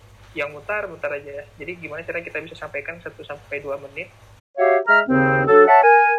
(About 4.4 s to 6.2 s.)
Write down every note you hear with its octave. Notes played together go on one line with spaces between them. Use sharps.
F#4 G4 C#5 E5 F5
G#3 E5 A#5 F6
D#2 C#3 C4
F#3 D4 A4
C#5 E5 F#5 A5
A#4 G#5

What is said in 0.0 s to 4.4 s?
yang mutar-mutar aja. Jadi gimana cara kita bisa sampaikan 1 sampai dua menit